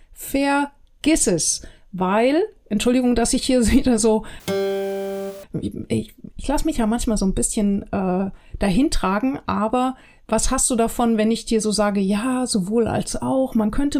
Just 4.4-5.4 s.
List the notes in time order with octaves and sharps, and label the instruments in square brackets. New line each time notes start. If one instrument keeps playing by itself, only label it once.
[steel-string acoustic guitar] G3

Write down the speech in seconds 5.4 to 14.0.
ich, ich lasse mich ja manchmal so ein bisschen äh, dahin tragen, aber was hast du davon, wenn ich dir so sage, ja, sowohl als auch, man könnte